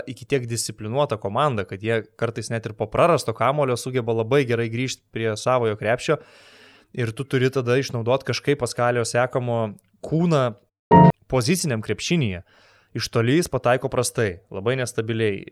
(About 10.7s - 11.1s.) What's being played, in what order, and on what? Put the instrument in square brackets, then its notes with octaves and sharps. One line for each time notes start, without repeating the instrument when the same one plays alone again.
[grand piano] D3 F3 A3 A#5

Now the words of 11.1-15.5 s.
poziciniam krepšinėje iš toli jis pataiko prastai, labai nestabiliai.